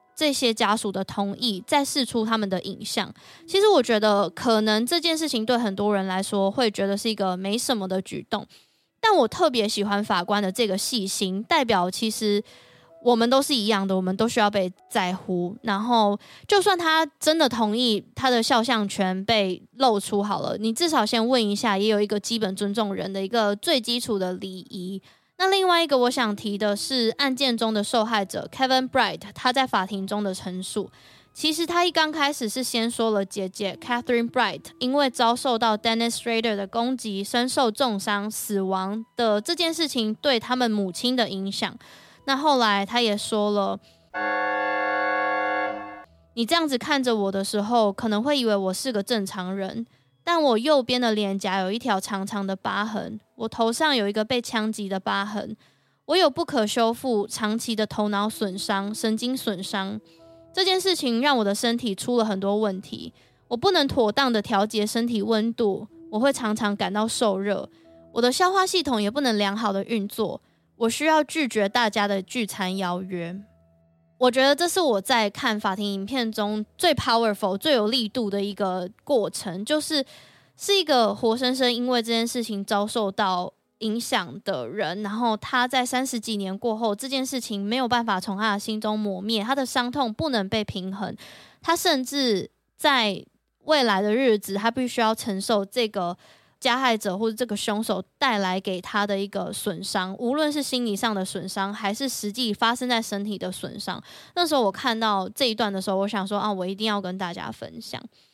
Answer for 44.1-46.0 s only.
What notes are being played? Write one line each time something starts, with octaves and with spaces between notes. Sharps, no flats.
G#2 C#5 F5 F#5 A5 F#6